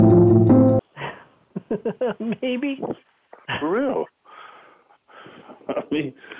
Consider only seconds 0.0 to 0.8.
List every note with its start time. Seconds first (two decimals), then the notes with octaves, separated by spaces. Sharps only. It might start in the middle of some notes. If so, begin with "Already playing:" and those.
Already playing: A2 F3 C4
0.10 F3
0.30 A2
0.49 C4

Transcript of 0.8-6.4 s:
Maybe. For real. I mean,